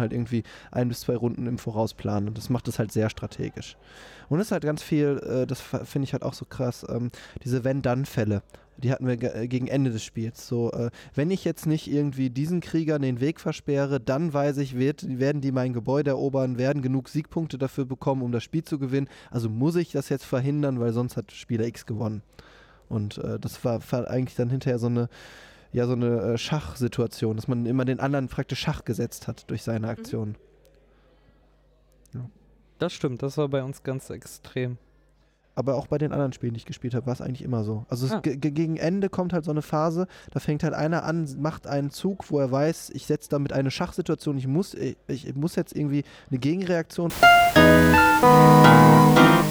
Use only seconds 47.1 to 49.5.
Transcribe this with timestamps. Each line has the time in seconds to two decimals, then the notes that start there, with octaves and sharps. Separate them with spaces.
47.23 F5
47.56 E2 D#4 B4 G#6
47.94 A5 F6
48.23 D#3 G#3 B3 B5
48.64 A#2
49.16 E3 F3 C4 D#4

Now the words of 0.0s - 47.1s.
halt irgendwie ein bis zwei Runden im Voraus planen und das macht es halt sehr strategisch. Und es ist halt ganz viel, äh, das finde ich halt auch so krass, ähm, diese Wenn-Dann-Fälle. Die hatten wir äh, gegen Ende des Spiels. So, äh, wenn ich jetzt nicht irgendwie diesen Kriegern den Weg versperre, dann weiß ich, wird, werden die mein Gebäude erobern, werden genug Siegpunkte dafür bekommen, um das Spiel zu gewinnen. Also muss ich das jetzt verhindern, weil sonst hat Spieler X gewonnen. Und äh, das war, war eigentlich dann hinterher so eine, ja, so eine äh, Schachsituation, dass man immer den anderen praktisch Schach gesetzt hat durch seine Aktionen. Das stimmt, das war bei uns ganz extrem. Aber auch bei den anderen Spielen, die ich gespielt habe, war es eigentlich immer so. Also Ah. ge- ge- gegen Ende kommt halt so eine Phase, da fängt halt einer an, macht einen Zug, wo er weiß, ich setze damit eine Schachsituation, ich muss, ich, ich muss jetzt irgendwie eine Gegenreaktion